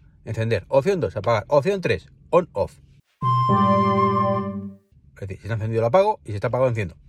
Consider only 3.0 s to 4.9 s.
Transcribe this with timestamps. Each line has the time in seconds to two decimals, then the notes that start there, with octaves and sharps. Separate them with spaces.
3.22 B2 C6
3.49 G2 A#2 G3 G#3 G4 D5